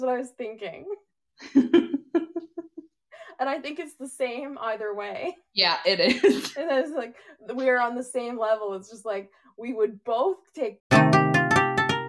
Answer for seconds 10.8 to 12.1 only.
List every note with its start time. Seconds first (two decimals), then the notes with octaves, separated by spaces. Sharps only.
10.91 C3 D#3 A3 D#4 A4
11.13 G4
11.34 F4
11.51 A4
11.56 G4
11.78 A4
11.89 A#4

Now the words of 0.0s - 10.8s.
what I was thinking. And I think it's the same either way. yeah, it is. And it's like we're on the same level. It's just like we would both take